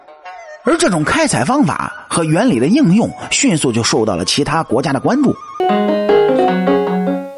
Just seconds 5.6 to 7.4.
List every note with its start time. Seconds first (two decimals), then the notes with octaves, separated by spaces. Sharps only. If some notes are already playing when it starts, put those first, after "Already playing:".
Already playing: F#4
5.69 G#3
5.88 D#4
6.09 D#3 G#4
6.28 C4
6.38 F#4
6.48 F#3
6.67 C#4 G#4
6.87 F#3
7.07 C#4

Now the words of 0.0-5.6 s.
而这种开采方法和原理的应用，迅速就受到了其他国家的关注，